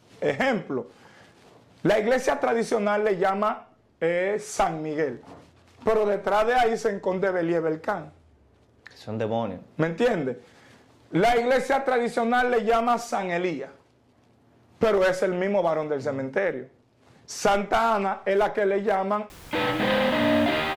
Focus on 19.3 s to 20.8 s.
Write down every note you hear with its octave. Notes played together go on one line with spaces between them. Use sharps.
D4 D#4 B4
G#3 B3 E4 F#4 B4 C5
A#3 D4 D#5
D#4 G4 D#5 F5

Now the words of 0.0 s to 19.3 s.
Ejemplo, la iglesia tradicional le llama eh, San Miguel, pero detrás de ahí se esconde Beliebelcán. Son demonios. ¿Me entiende? La iglesia tradicional le llama San Elías, pero es el mismo varón del cementerio. Santa Ana es la que le llaman